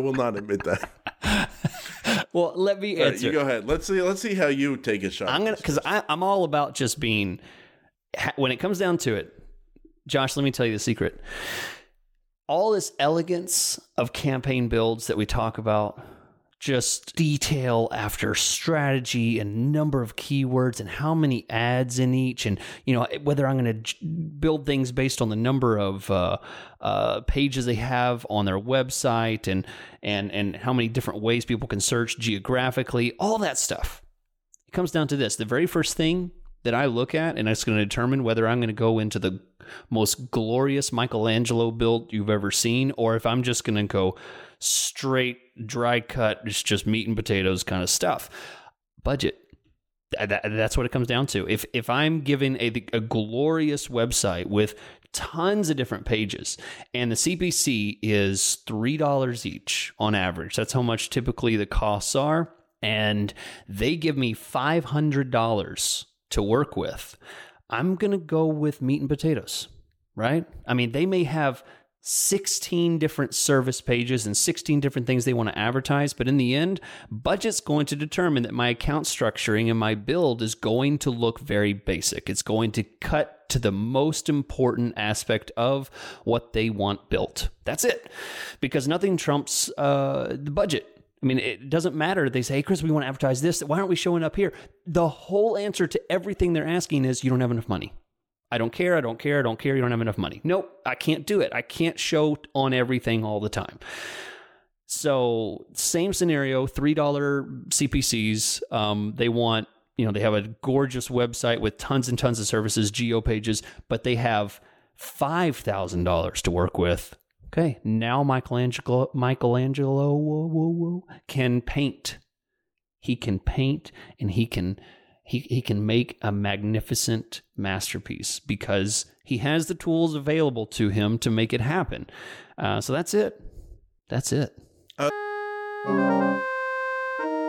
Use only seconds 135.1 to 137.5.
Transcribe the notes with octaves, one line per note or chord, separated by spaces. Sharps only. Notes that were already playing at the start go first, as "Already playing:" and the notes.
Already playing: G#4
C3 G3 C#4 C#5
C5
A#4
C5
D#4 A#4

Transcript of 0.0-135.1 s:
will not admit that. Well, let me answer. Right, you go ahead. Let's see. Let's see how you take a shot. I'm gonna because I'm all about just being. When it comes down to it, Josh, let me tell you the secret. All this elegance of campaign builds that we talk about just detail after strategy and number of keywords and how many ads in each and you know whether i'm going to build things based on the number of uh, uh, pages they have on their website and and and how many different ways people can search geographically all that stuff. It comes down to this. The very first thing that i look at and it's going to determine whether i'm going to go into the most glorious michelangelo build you've ever seen or if i'm just going to go straight dry cut, it's just meat and potatoes kind of stuff. Budget. That, that's what it comes down to. If if I'm giving a, a glorious website with tons of different pages, and the CPC is three dollars each on average, that's how much typically the costs are, and they give me five hundred dollars to work with, I'm gonna go with meat and potatoes right? I mean, they may have 16 different service pages and 16 different things they want to advertise. But in the end, budget's going to determine that my account structuring and my build is going to look very basic. It's going to cut to the most important aspect of what they want built. That's it. Because nothing trumps uh, the budget. I mean, it doesn't matter. They say, hey, Chris, we want to advertise this. Why aren't we showing up here? The whole answer to everything they're asking is you don't have enough money. I don't care. I don't care. I don't care. You don't have enough money. Nope, I can't do it. I can't show on everything all the time. So, same scenario, $3 CPCs. Um, they want, you know, they have a gorgeous website with tons and tons of services, geo pages, but they have $5,000 to work with. Okay, now Michelangelo, Michelangelo whoa, whoa, whoa, can paint. He can paint and he can he, he can make a magnificent masterpiece because he has the tools available to him to make it happen. Uh, so that's it. That's it. I,